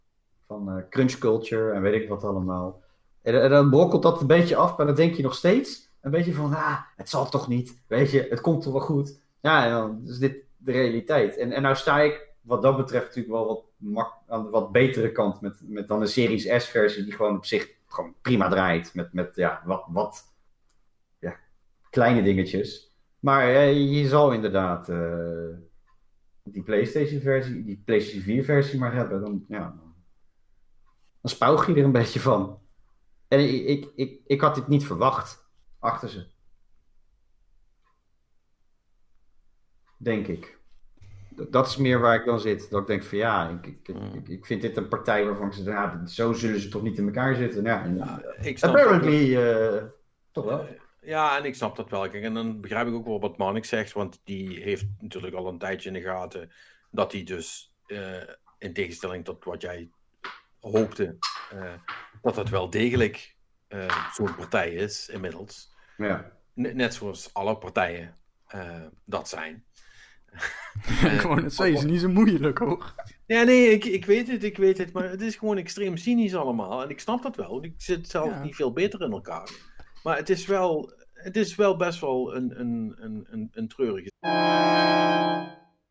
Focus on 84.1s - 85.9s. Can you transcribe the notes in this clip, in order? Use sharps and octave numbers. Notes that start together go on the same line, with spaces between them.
D3 F3 D#4 E4 G5 G#5